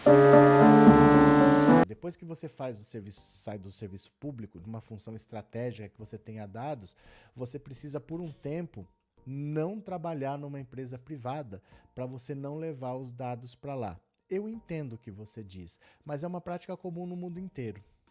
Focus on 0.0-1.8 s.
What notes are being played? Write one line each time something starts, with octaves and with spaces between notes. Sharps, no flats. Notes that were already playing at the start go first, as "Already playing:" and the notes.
C#3 D4
D4
D3 A3
C#2
C#4
C#4
E3 B3